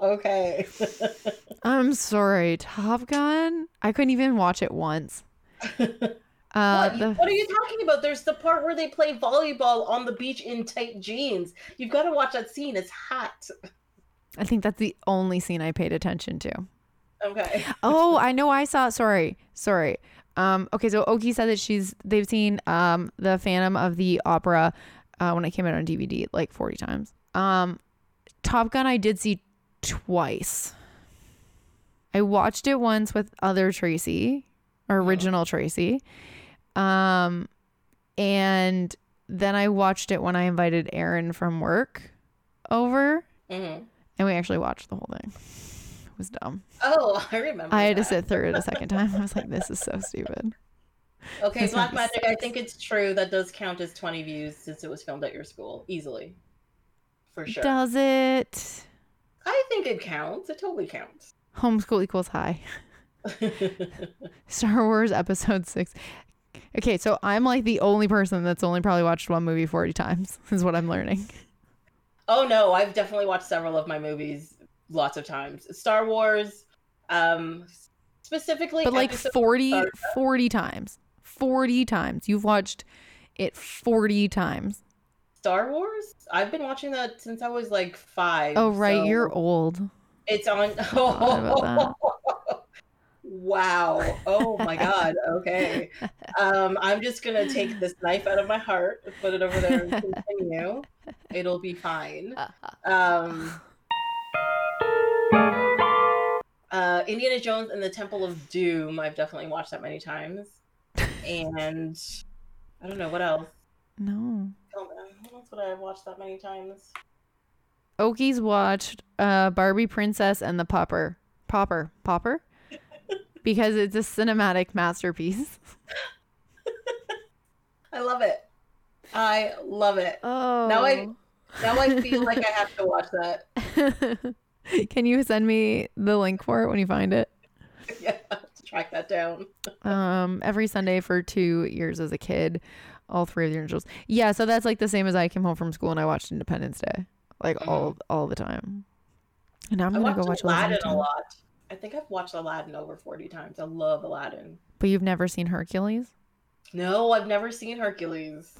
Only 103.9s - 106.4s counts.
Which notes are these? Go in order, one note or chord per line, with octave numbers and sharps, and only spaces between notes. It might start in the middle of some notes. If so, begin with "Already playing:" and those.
A#5
D#5 F5
A4 A#4
A3 G#4 D5 D#5 F5
B4
A4 B4 F5 C6 D6